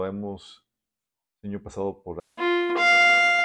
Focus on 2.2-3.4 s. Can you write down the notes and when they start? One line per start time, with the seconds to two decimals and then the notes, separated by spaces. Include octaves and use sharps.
2.38 F4
2.77 F5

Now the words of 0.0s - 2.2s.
hemos, Señor, pasado por